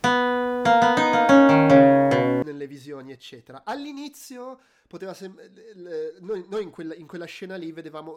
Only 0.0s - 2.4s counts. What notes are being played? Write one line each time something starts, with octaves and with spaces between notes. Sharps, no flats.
B3
A#3
B3
D#4
A#3
C#4
D#3
C#3
B2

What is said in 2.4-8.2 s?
nelle visioni, eccetera. All'inizio poteva sem- l- noi, noi in, quella, in quella scena lì vedevamo